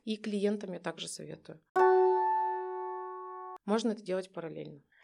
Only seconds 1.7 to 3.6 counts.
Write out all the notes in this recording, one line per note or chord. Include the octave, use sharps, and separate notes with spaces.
F#4 A5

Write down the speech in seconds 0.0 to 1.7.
И клиентам я также советую.